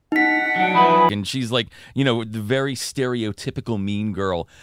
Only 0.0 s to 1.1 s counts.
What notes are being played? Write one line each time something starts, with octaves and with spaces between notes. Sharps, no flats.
D#4 F#5 B6
F#3 D4
F3 E4 B4 G#5 B5 D#6